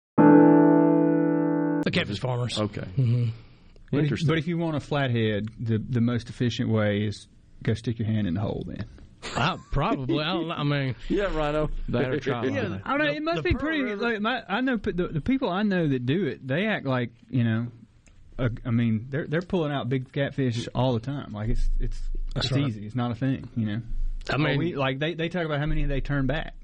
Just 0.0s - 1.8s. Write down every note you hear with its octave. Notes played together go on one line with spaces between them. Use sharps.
E3 A3 D4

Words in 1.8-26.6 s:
The catfish farmers. Okay. hmm But if, Interesting. but if you want a flathead, the the most efficient way is go stick your hand in the hole. Then I, probably. I, don't. I mean, yeah, Rhino. That or try Yeah, I don't know. It must the be Pearl pretty. Like my, I know the, the people I know that do it. They act like you know. Uh, I mean, they're they're pulling out big catfish all the time. Like it's it's That's it's right. easy. It's not a thing. You know. I Well, mean- we, like they they talk about how many they turn back.